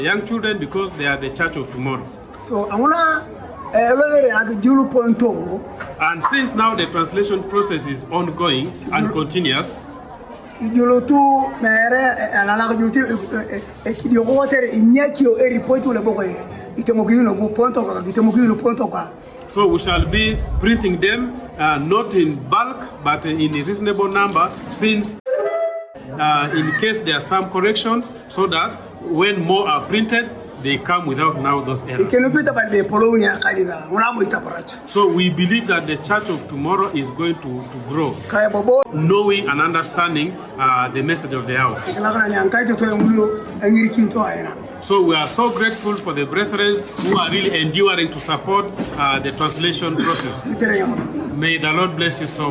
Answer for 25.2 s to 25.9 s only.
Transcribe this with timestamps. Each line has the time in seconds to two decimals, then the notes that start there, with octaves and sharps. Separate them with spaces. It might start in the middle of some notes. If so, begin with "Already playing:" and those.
25.26 C5
25.32 D5
25.37 G#4
25.43 E5